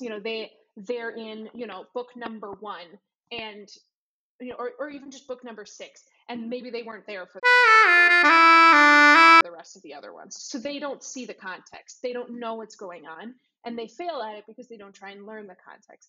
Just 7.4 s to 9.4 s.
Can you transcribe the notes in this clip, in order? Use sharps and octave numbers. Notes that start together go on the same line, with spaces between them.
B4
A4
F4
F4
D4
E4
D4
E4